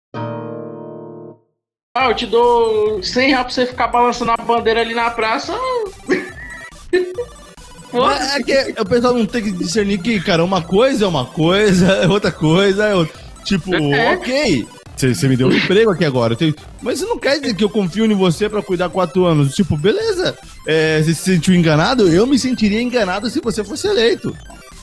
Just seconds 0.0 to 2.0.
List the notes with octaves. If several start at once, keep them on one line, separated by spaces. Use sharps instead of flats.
A#2 D#3 A3 D#5